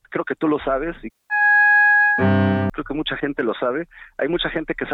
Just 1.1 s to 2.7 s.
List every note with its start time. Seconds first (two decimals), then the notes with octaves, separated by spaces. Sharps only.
1.31 G#5
2.17 G2 C3